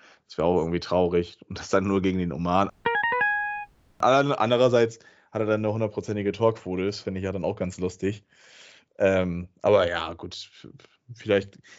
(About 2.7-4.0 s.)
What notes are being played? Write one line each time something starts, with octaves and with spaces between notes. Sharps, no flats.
A#4
G#5
A#5
B4
G#5